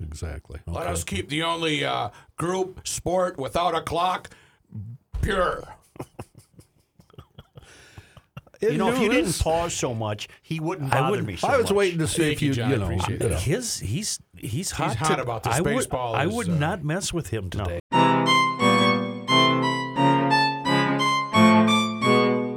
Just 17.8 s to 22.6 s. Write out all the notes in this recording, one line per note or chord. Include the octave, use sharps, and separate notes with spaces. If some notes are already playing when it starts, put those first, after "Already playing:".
C3 E3 G#3 A#5
C6
A#2 G3 B3 C#6
C3 E3 A3 C6
B5
C#3 F3 A#3 A#5
A5
C#3 F3 G#3 B5
C6
A2 F3 A3 C#6
D6
B2 G#3 B3 C#6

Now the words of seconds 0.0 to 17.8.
exactly. Let us keep the only uh, group sport without a clock pure. you know, if you didn't pause so much, he wouldn't I bother wouldn't- me so I was much. waiting to see Thank if you, you, John. you know, Appreciate you it. know. His he's he's hot. hot to- about this. I would, Baseball I is, would uh, not mess with him today.